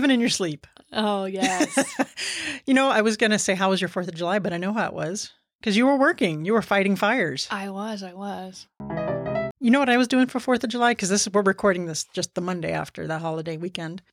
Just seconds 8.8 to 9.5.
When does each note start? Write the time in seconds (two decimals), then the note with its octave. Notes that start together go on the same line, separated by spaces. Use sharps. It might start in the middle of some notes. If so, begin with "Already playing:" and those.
Already playing: C#2
8.90 E3
8.97 D#5
9.08 C3 D5
9.25 C#2 D#5
9.35 E5